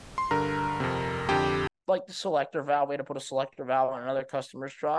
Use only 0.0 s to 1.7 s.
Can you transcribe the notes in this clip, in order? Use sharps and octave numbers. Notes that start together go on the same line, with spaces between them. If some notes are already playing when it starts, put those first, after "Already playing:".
C6
G2 D3 A#4 A#5
F2 C3
F2 D3 G4 G5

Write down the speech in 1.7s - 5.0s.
like the selector valve, we had to put a selector valve on another customer's truck.